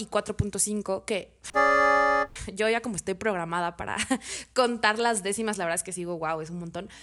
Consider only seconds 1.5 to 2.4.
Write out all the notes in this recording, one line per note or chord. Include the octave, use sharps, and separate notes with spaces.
C#4 G#4 D5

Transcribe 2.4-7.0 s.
yo ya como estoy programada para contar las décimas, la verdad es que sigo, wow, es un montón.